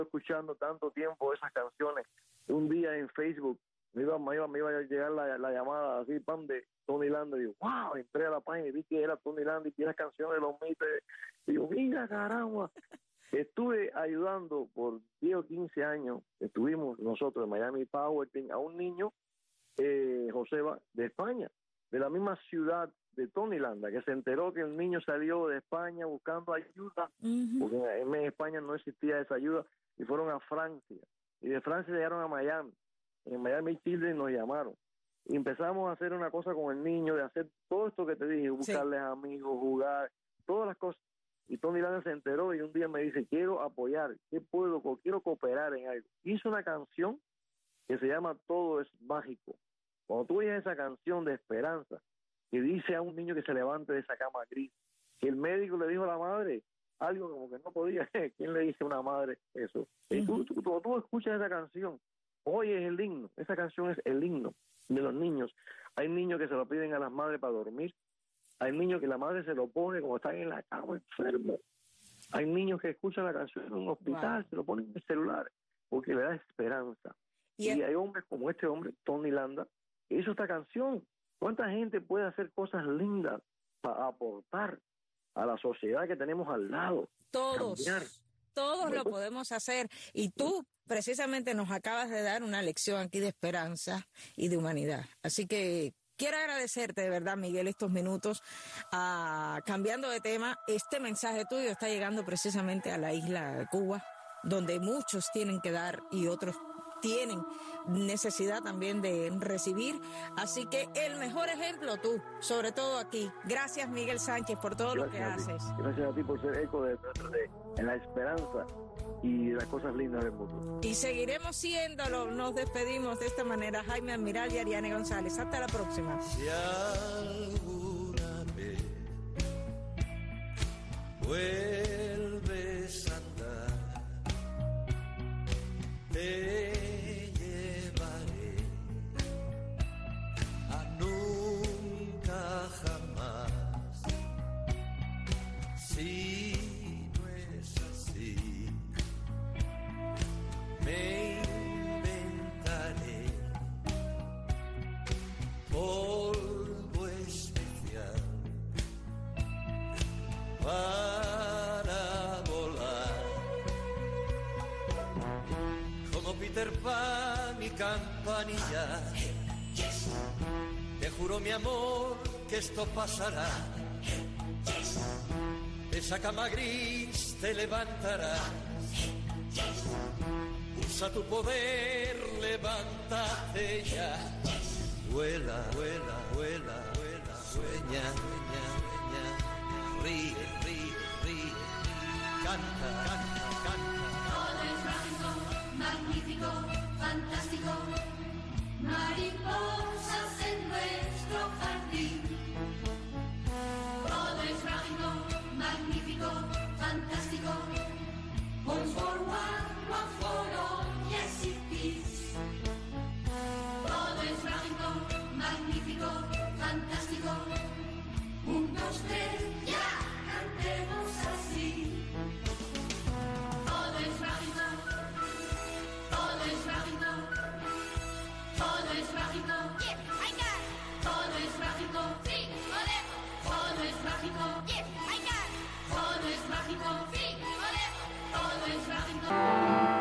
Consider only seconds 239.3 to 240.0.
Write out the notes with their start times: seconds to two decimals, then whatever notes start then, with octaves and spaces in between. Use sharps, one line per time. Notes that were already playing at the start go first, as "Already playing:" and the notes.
Already playing: G1 G2 G3 G4
239.45 A3 A4
239.62 E4
239.68 G3 G4